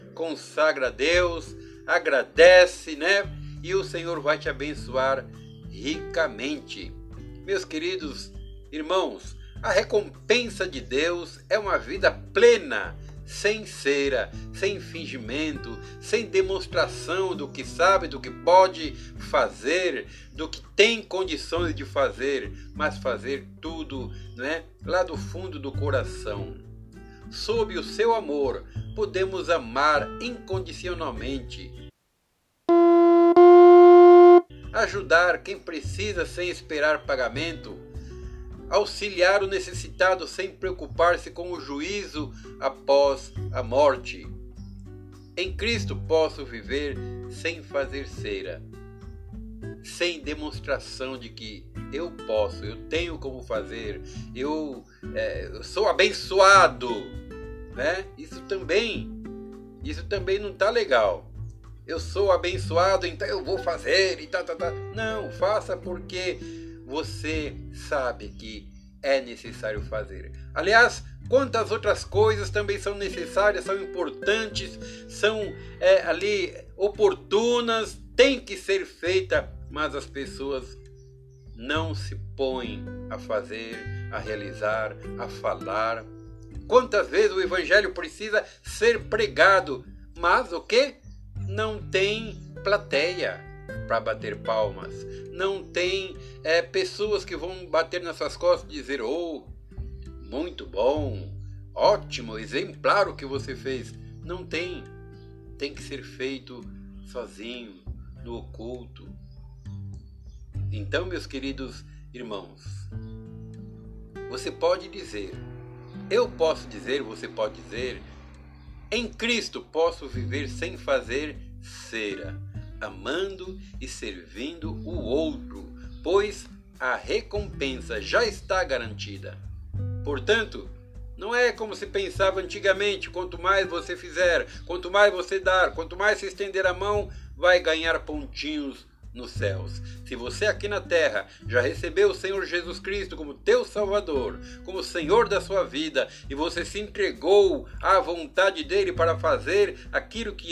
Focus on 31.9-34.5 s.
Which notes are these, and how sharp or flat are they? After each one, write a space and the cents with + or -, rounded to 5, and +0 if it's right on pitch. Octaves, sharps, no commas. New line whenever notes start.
F4 -40
F4 +10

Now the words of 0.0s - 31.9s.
consagra a Deus, agradece, né? E o Senhor vai te abençoar ricamente. Meus queridos irmãos, a recompensa de Deus é uma vida plena, sem cera, sem fingimento, sem demonstração do que sabe, do que pode fazer, do que tem condições de fazer, mas fazer tudo, né, lá do fundo do coração. Sob o seu amor, podemos amar incondicionalmente,